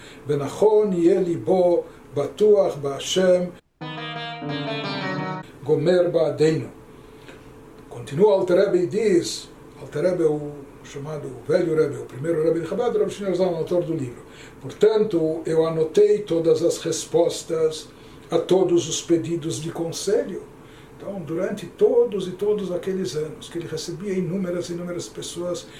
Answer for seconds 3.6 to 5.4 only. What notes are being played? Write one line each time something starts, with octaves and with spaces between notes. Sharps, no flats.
D#3 B3
A#3
A#3
D3
C#3 A#3
A3
C3 G3
C#3 F#3
D3
D#3 F#3